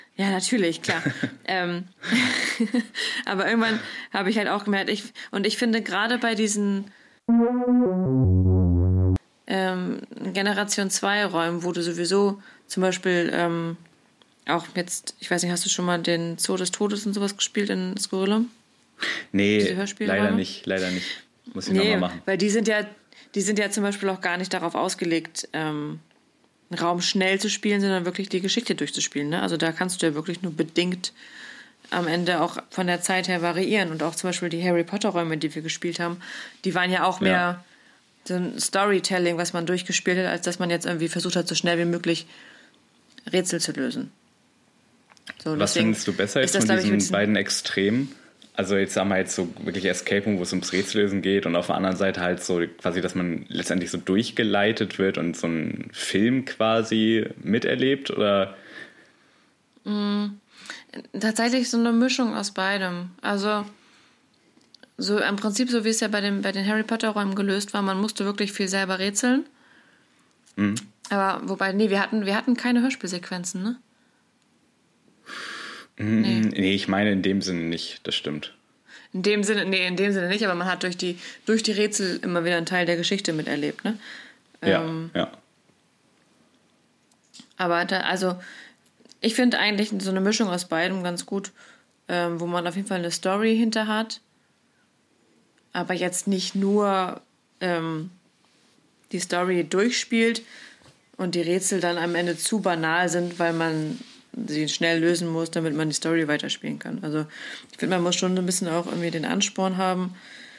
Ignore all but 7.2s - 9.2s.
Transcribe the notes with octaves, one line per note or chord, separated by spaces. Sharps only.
A#3
B3
B3
F#3
C3
F#2
F#2
F2
F#2